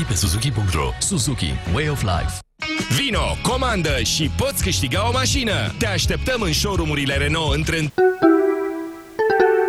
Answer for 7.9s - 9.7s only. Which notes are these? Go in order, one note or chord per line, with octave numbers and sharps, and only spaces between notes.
F#4
E4 G4
A4
G4
F#4 A4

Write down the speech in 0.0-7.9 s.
pe suzuki.ro Suzuki. Way of Life. Vino, comandă și poți câștiga o mașină! Te așteptăm în showroom-urile Renault între